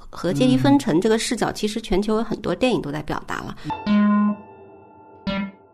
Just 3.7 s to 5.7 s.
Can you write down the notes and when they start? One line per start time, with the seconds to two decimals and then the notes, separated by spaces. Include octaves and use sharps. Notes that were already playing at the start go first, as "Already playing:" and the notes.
Already playing: A5
3.86 G#3
5.27 G3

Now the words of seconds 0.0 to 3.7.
和阶级分成这个视角，其实全球有很多电影都在表达了。